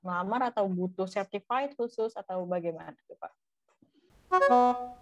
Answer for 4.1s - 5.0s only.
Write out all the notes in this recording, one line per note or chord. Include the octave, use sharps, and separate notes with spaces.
F#4
C#5
B3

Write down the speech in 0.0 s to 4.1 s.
melamar atau butuh certified khusus atau bagaimana Pak?